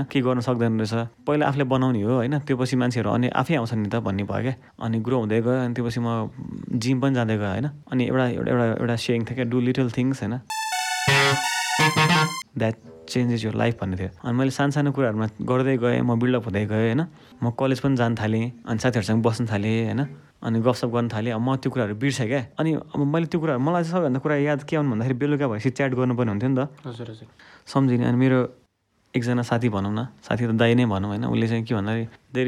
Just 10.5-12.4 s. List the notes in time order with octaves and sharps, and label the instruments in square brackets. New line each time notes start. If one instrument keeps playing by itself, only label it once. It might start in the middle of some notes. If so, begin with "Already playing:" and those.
Already playing: [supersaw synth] A5
F#5
[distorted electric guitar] C#3 [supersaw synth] A5
[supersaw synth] A#5
[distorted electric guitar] D#3 [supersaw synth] C6
[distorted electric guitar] D#3
F3
D#3